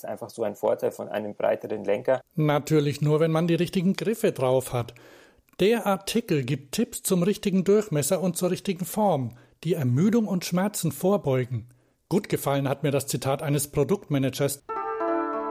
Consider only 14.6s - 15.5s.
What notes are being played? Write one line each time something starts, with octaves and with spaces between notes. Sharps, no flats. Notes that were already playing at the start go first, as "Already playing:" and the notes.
A4
G4
E4
D4
A3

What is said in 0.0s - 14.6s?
einfach so ein Vorteil von einem breiteren Lenker. Natürlich nur, wenn man die richtigen Griffe drauf hat. Der Artikel gibt Tipps zum richtigen Durchmesser und zur richtigen Form, die Ermüdung und Schmerzen vorbeugen. Gut gefallen hat mir das Zitat eines Produktmanagers